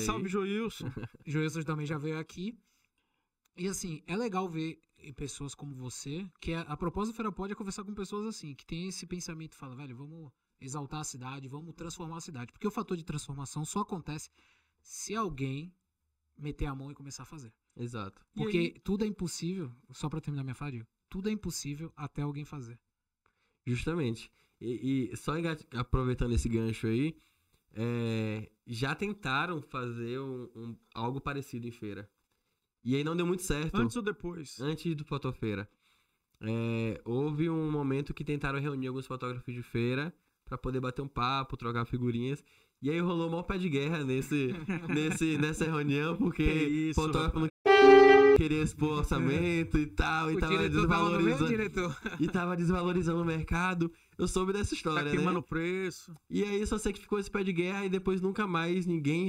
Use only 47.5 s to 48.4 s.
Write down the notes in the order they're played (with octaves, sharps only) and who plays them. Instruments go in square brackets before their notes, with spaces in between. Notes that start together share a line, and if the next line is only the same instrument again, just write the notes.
[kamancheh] G4 [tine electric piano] G#4
[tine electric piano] C#4
G#4
G#4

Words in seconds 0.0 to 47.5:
Salve, Joilson. Joilson também já veio aqui. E assim, é legal ver pessoas como você, que é, a propósito do Feira Pode é conversar com pessoas assim, que tem esse pensamento, fala, velho, vamos exaltar a cidade, vamos transformar a cidade. Porque o fator de transformação só acontece se alguém meter a mão e começar a fazer. Exato. Porque aí? tudo é impossível, só pra terminar minha fala, tudo é impossível até alguém fazer. Justamente. E, e só engat- aproveitando esse gancho aí, é, já tentaram fazer um- um- algo parecido em feira. E aí não deu muito certo. Antes ou depois? Antes do Fotofeira. É, houve um momento que tentaram reunir alguns fotógrafos de feira pra poder bater um papo, trocar figurinhas. E aí rolou maior pé de guerra nesse, nesse, nessa reunião, porque Que isso, o fotógrafo não rapaz.